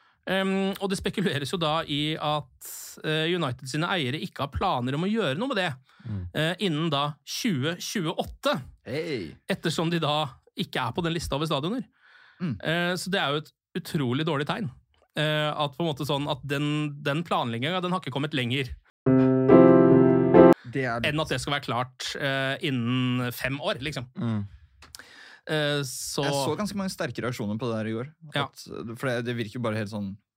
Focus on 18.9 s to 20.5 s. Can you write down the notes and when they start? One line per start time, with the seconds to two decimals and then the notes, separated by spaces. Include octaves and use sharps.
19.06 C3
19.49 F3 C4 E4 G4
19.91 C3
20.34 F3 C4 E4 G4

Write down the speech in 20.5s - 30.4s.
Det er enn at det skal være klart innen fem år, liksom. Eh, så, Jeg så ganske mange sterke reaksjoner på det der i går. Ja. At, for det, det virker jo bare helt sånn